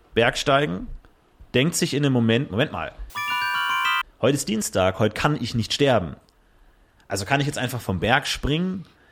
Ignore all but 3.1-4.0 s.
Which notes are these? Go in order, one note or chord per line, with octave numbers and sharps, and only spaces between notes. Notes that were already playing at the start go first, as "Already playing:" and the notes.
B5 D6 A6 D7
B5 F#6 D7 F7
G6
C#6 F6 F#7
C6 D7
D#6 F6 B6 E7 G7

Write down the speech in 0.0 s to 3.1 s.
Bergsteigen denkt sich in dem Moment, Moment mal,